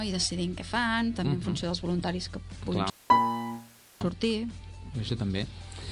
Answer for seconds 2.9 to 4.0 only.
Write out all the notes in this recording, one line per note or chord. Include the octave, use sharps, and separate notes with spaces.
A#2 B5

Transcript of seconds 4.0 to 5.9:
sortir. Això també.